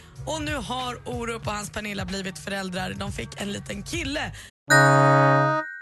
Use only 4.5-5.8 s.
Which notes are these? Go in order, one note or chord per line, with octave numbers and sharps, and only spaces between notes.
C#3 C#4 D#4 F#6 G6 A#6